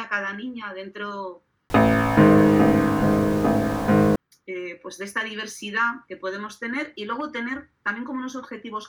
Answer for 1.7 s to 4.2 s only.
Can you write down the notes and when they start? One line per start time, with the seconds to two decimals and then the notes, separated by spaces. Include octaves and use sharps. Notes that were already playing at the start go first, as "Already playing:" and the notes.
1.74 A1
2.17 G#2 D#3
2.59 A1
3.02 G#2 D#3
3.45 A1
3.88 G#2 D#3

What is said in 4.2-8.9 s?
eh, pues de esta diversidad que podemos tener y luego tener también como unos objetivos